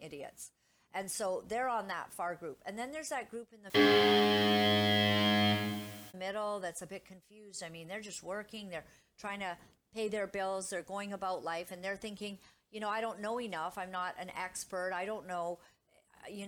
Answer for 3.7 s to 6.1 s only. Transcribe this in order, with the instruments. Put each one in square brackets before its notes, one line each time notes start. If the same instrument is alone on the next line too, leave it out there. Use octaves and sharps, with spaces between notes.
[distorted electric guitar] G#2 [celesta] D4 G#4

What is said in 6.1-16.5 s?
middle that's a bit confused. I mean, they're just working, they're trying to pay their bills, they're going about life, and they're thinking, you know, I don't know enough. I'm not an expert. I don't know you